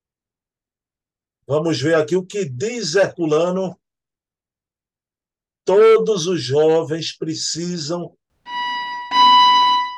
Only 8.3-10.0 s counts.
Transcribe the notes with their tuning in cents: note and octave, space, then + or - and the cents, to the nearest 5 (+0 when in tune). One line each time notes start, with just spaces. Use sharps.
B5 -20
B5 +5